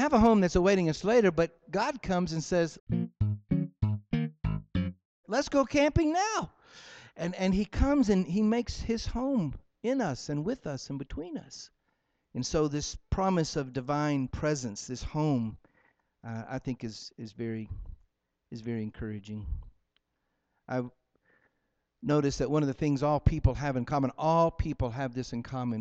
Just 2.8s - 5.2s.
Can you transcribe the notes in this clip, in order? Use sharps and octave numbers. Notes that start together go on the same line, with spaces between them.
A#2 F3 A#3
G#2
D#3 F#3 C#4
G#2
D#3 A#3
G#1
F#2 F3